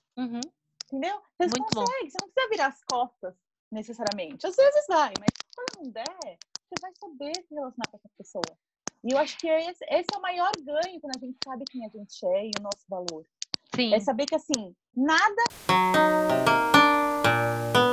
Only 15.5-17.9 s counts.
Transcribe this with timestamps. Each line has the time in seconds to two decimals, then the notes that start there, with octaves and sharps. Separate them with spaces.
15.69 F#3
15.94 D#4
16.29 C3
16.46 A#3
16.74 D4
17.24 A#2
17.75 B3